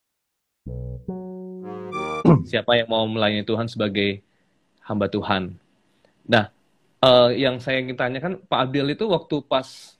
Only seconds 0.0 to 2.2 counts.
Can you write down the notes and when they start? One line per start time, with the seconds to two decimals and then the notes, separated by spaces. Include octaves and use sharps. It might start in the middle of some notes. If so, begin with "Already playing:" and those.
0.66 B1
1.08 F#3
1.61 G#2
1.92 D#2 D#3 D6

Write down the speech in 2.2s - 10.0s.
siapa yang mau melayani Tuhan sebagai hamba Tuhan. Nah, uh, yang saya ingin tanyakan Pak Abdil itu waktu pas